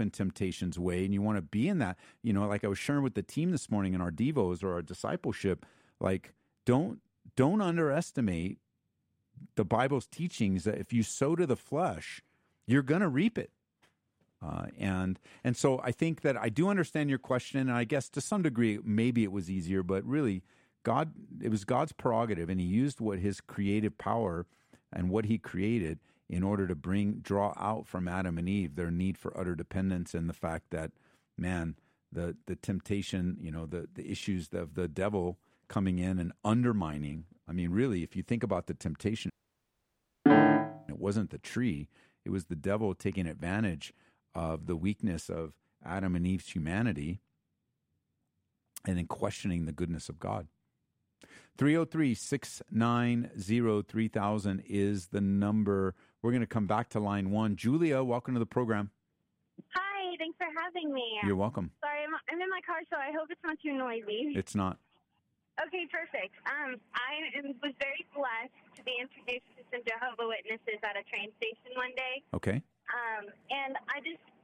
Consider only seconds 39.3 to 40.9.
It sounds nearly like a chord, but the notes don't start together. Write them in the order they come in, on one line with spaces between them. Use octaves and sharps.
D3 A2 D#3